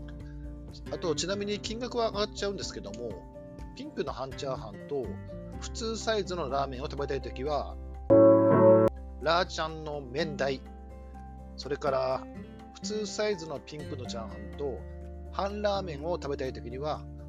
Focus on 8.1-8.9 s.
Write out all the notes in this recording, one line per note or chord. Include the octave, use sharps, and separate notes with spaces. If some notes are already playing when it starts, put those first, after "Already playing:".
Already playing: A2 F#3 C#4 E4
A2 F#3 A3